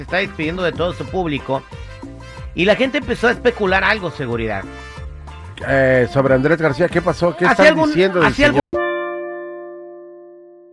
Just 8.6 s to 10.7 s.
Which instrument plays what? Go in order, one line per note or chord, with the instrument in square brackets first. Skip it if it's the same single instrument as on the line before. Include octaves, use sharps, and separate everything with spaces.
[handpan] F4 D5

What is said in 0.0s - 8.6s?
está despidiendo de todo su público. Y la gente empezó a especular algo, seguridad. Eh, sobre Andrés García, ¿qué pasó? ¿Qué hace están diciendo hace señor?